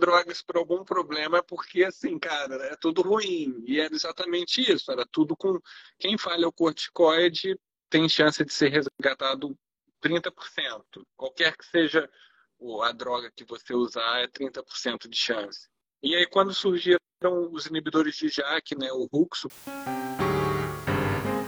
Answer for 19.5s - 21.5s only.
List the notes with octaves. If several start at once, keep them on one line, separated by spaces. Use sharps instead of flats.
C#4
C3 G5
D2 G#2 F#3 G4 G#4 C#6
G#1 G2 C#3 G3 C5 A#6
G#3 A#3 C4 G#4 C5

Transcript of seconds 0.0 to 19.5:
drogas para algum problema, é porque, assim, cara, é tudo ruim. E era exatamente isso. Era tudo com. Quem falha o corticoide tem chance de ser resgatado 30%. Qualquer que seja a droga que você usar, é 30% de chance. E aí, quando surgiram os inibidores de JAK, né, o Ruxo,